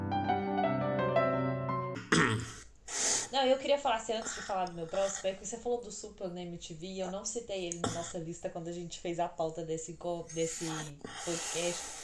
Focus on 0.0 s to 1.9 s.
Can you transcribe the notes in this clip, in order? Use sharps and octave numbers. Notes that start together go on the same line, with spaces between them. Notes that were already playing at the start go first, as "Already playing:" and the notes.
Already playing: G2 C3 E3 B3
D4 G5
G5
G3 F#5
D4
F#5
C3 E5
C3 D5
F#3 C5
D5
C4 E5
C3
C3
F#3 C6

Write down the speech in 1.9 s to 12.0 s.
Não, eu queria falar assim, antes de falar do meu próximo, é que você falou do Supla na MTV e eu não citei ele na nossa lista quando a gente fez a pauta desse, desse podcast.